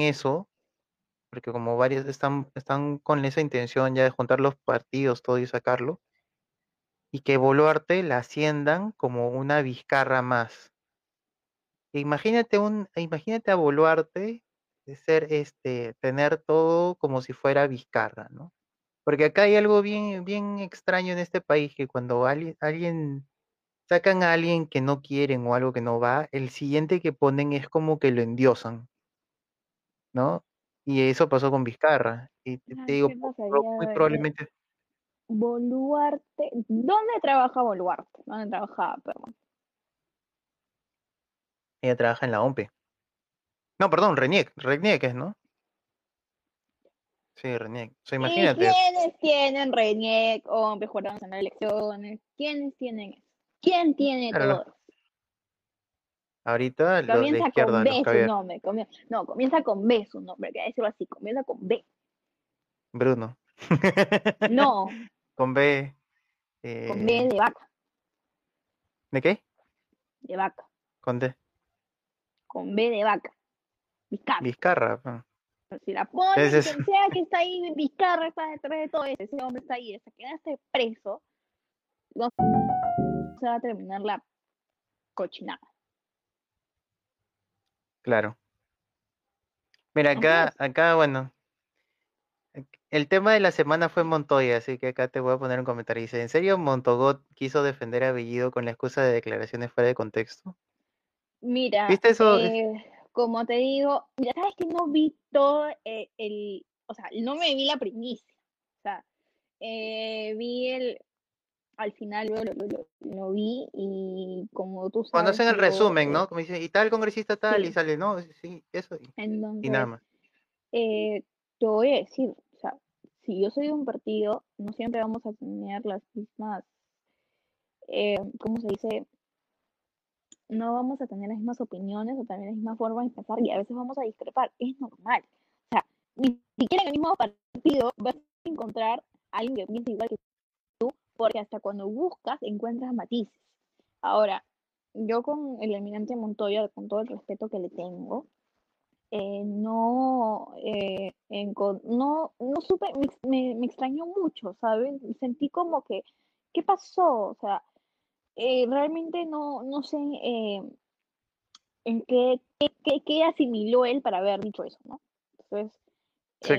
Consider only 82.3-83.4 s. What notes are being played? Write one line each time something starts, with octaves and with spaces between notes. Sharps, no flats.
C#2 C3 F3 A3 F#5
G5
F#5
F5
D#2 C#3 F#3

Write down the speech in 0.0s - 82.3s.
eso, porque como varios están, están con esa intención ya de juntar los partidos, todo y sacarlo, y que Boluarte la asciendan como una Vizcarra más. Imagínate un, imagínate a Boluarte de ser este, tener todo como si fuera Vizcarra, ¿no? Porque acá hay algo bien, bien extraño en este país, que cuando alguien, alguien sacan a alguien que no quieren o algo que no va, el siguiente que ponen es como que lo endiosan, ¿no? Y eso pasó con Vizcarra. Y te, digo, muy probablemente. Boluarte, ¿dónde trabaja Boluarte? ¿Dónde trabajaba, perdón? Ella trabaja en la OMPE. No, perdón, Reniec, Reniec es, ¿no? Sí, Reniec. O sea, imagínate. ¿Y quiénes tienen Reniec, hombres jurados en las elecciones? ¿Quiénes tienen eso? ¿Quién tiene Claro, todo? Ahorita los de Comienza izquierda, con B su nombre. no, comienza con B su nombre, que decirlo así, comienza con B. Bruno. No, Con B. con B eh, de vaca, ¿De qué? de vaca, Con D. con B de vaca. Vizcarra. Vizcarra. pues. Si la ponen, Ese es- quien sea que está ahí, Vizcarra está detrás de todo eso, ese hombre está ahí, hasta que no esté preso, no